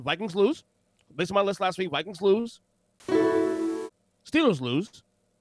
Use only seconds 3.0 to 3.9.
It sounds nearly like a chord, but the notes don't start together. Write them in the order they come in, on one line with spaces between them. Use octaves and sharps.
F#4 E4 A4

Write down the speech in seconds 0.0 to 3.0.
Vikings lose. Based on my list last week, Vikings lose,